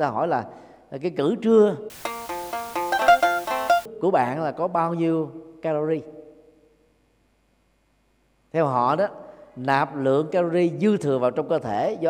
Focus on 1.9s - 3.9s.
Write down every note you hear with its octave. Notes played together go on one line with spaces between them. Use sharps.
A#3
F3
A#3
F3
G5
A3 C4
F5
F3 F5
A3 C4
F5